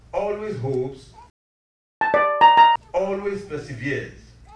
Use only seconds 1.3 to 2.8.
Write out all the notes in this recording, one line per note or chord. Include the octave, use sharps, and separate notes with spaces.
A5
D5
A#5
A#5